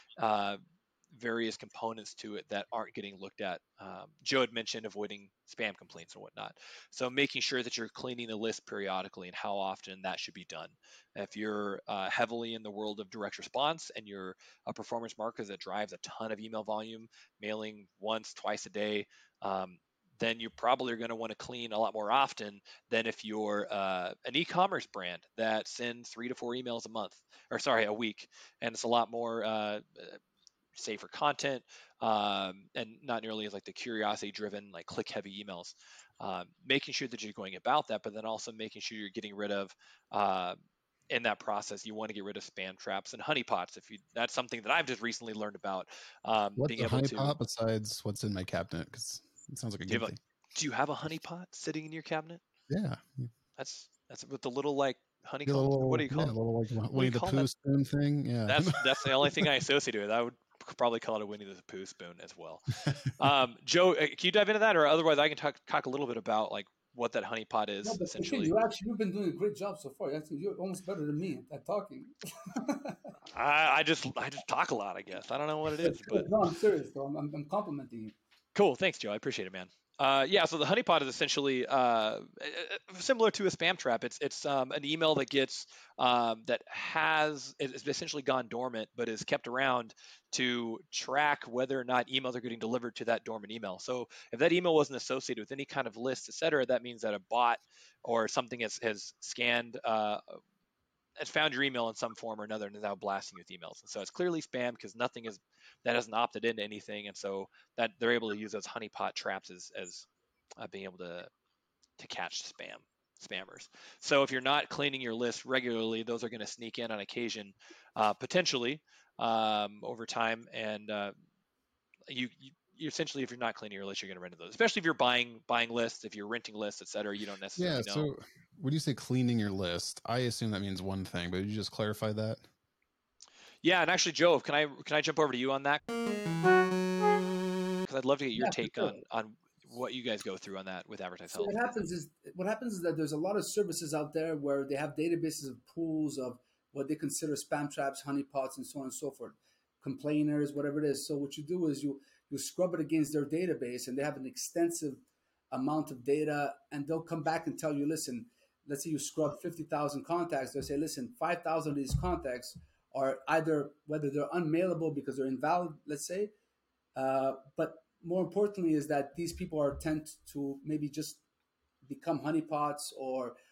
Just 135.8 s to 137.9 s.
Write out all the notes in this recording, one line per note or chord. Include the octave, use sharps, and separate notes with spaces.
A#3
G#3
E3
F#3 F#4
F#3
G#4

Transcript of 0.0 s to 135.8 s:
uh, various components to it that aren't getting looked at. Um, Joe had mentioned avoiding spam complaints and whatnot. So making sure that you're cleaning the list periodically and how often that should be done. If you're uh, heavily in the world of direct response and you're a performance marketer that drives a ton of email volume, mailing once, twice a day, um, then you probably are going to want to clean a lot more often than if you're uh, an e-commerce brand that sends three to four emails a month, or sorry, a week, and it's a lot more uh, safer content um, and not nearly as like the curiosity driven like click heavy emails um, making sure that you're going about that but then also making sure you're getting rid of uh, in that process you want to get rid of spam traps and honeypots if you that's something that i've just recently learned about um, what's a honeypot besides what's in my cabinet because it sounds like a good do thing do you have a honeypot sitting in your cabinet yeah that's that's with the little like honeycomb. Little, what do you call yeah, it? Little like Winnie the Pooh spoon thing. Yeah, that's that's the only thing I associate with. I would probably call it a Winnie the Pooh spoon as well. um, Joe, uh, can you dive into that, or otherwise I can talk talk a little bit about like what that honeypot is no, essentially. You actually you've been doing a great job so far. You're almost better than me at talking. I, I, just I just talk a lot, I guess. I don't know what it is, but no, I'm serious. Though. I'm, I'm complimenting you. Cool, thanks, Joe. I appreciate it, man. Uh, yeah, so the honeypot is essentially uh, uh, similar to a spam trap. It's it's um, an email that gets um, that has is essentially gone dormant, but is kept around to track whether or not emails are getting delivered to that dormant email. So if that email wasn't associated with any kind of list, et cetera, that means that a bot or something has, has scanned uh, has found your email in some form or another and is now blasting you with emails. And so it's clearly spam because nothing is that hasn't opted into anything, and so that they're able to use those honeypot traps as as uh, being able to to catch spam spammers. So if you're not cleaning your list regularly, those are going to sneak in on occasion, uh, potentially um, over time, and uh, you, you you essentially if you're not cleaning your list you're going to rent those. Especially if you're buying buying lists if you're renting lists etc you don't necessarily yeah know. so when you say cleaning your list i assume that means one thing but you just clarify that? Yeah and actually joe can i can i jump over to you on that?